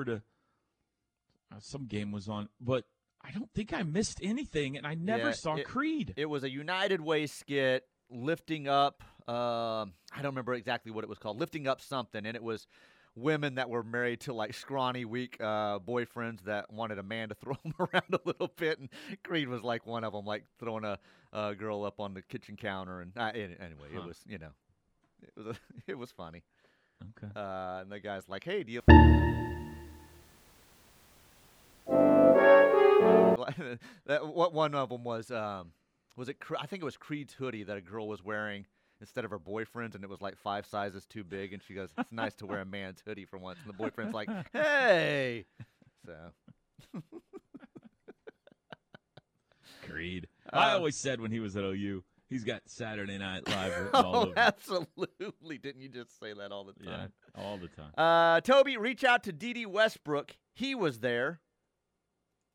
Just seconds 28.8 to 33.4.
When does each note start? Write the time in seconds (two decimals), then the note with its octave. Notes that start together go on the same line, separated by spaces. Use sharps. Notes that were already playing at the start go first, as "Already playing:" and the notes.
28.88 D#2 A#2 A5 A#5
31.89 G1 F2 C4 D4 C5 E5
32.34 G4 A4 A#4 C5 C#5
32.71 G4 G#4
33.00 F#2 A#2 A3